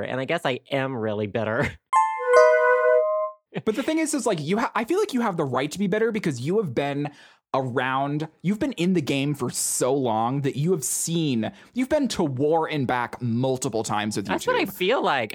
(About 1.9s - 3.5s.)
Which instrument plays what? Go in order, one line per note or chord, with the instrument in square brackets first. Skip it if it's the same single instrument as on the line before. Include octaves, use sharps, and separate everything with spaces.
[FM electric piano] A5 C6
[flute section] B4
[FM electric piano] D#5 C6